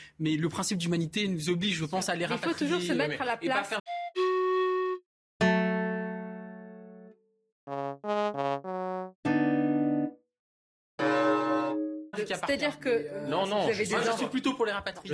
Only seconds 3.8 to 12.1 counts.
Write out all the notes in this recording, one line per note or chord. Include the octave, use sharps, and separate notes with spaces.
F5
F#4
F#3 A3
C#3
G#3
C#3
F#3
D3 B3 D4 D#4
A#2 C#3 D#4 G#4 C#5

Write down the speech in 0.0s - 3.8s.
mais le principe d'humanité nous oblige, je pense, à les rapatrier. Il faut toujours se mettre à la place.